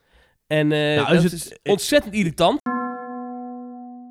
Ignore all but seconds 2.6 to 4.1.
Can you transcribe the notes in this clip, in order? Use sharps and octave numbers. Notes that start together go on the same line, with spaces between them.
B3